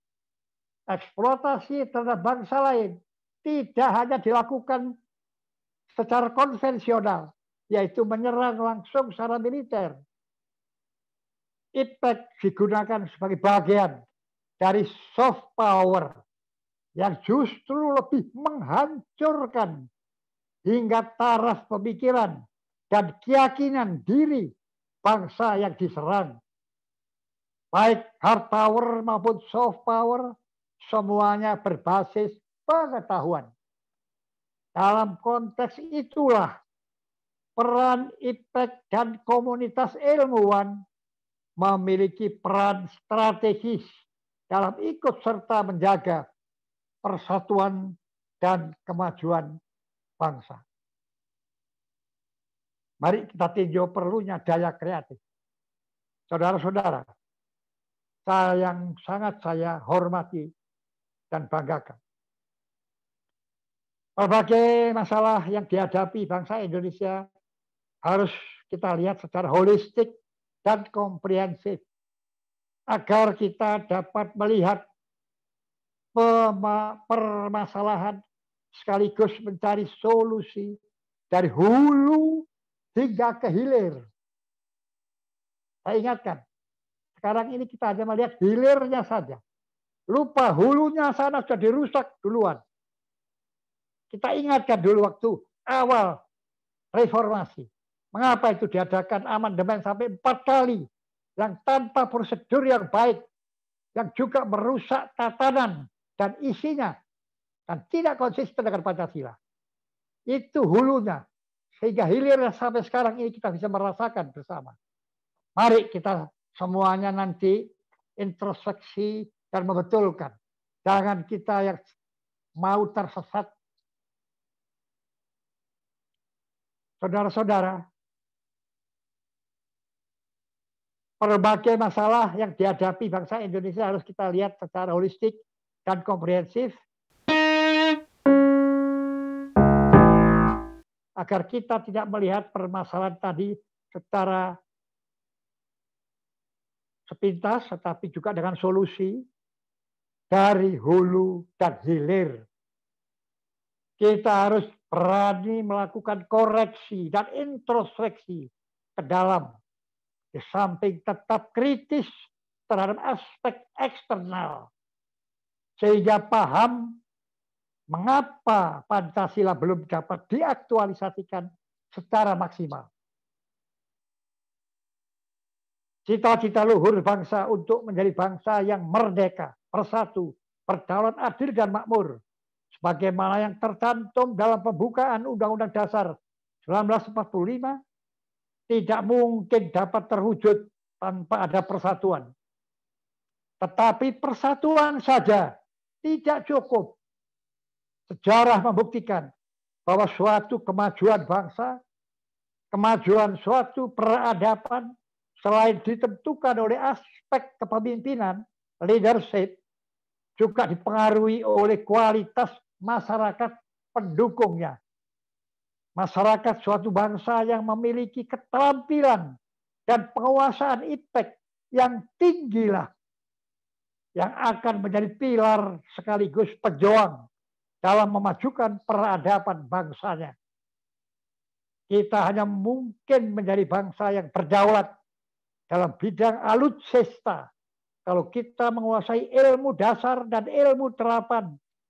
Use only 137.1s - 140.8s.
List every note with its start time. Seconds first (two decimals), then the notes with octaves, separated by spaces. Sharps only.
137.29 D#4
138.26 C#4
139.56 C#2
139.93 A1